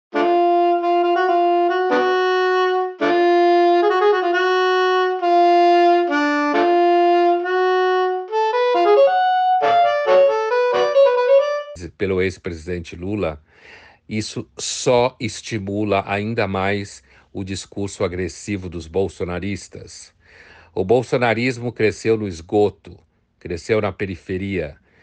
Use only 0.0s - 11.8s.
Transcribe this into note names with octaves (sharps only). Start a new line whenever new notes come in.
A3 D4 F4
F4
F4
F#4
F4
F#4
B3 D4 F#4
A3 D4 F4
G#4
F#4
G#4
F#4
F4
F#4
F4
D4
A3 D4 F4
F#4
A4
B4
F4
G#4
C#5
F#5
A4 D5 F5
D5
F#4 A4 C#5
A4
B4
F#4 B4 D5
C#5
B4
B4
C#5
D5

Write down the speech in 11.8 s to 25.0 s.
pelo ex-presidente Lula, isso só estimula ainda mais o discurso agressivo dos bolsonaristas. O bolsonarismo cresceu no esgoto, cresceu na periferia,